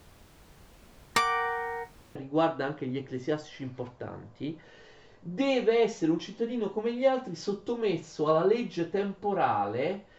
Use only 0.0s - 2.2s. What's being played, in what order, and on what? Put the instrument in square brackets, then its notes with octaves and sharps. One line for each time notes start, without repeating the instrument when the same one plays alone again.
[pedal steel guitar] A#4 F#5 G5 [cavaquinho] D6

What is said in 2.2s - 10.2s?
riguarda anche gli ecclesiastici importanti, deve essere un cittadino come gli altri sottomesso alla legge temporale